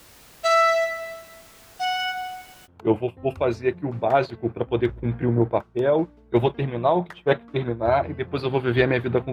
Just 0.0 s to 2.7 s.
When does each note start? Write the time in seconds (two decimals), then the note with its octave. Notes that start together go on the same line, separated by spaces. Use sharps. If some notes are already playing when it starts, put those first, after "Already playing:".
0.44 E5
1.80 F#5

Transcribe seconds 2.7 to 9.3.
eu vou, vou fazer aqui o básico para poder cumprir o meu papel, eu vou terminar o que tiver que terminar e depois eu vou viver a minha vida com